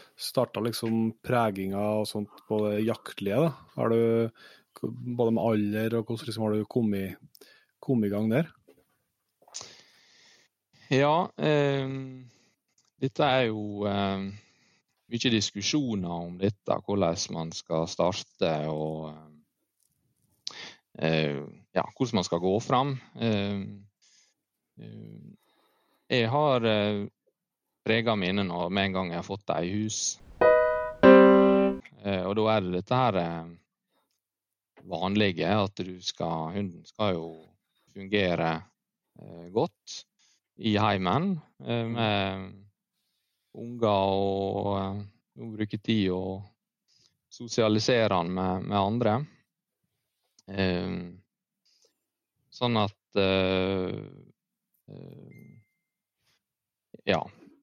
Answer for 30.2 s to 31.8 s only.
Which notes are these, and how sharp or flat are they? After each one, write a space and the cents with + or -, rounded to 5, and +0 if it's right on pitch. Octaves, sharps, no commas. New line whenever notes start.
B4 +0 D#5 +0
G3 +0 C4 +0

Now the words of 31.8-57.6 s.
Og da er det dette her vanlige, at du skal, hunden skal jo fungere godt i heimen med unger og bruke tid og sosialisere han med, med andre. Eh, sånn at eh, eh, Ja.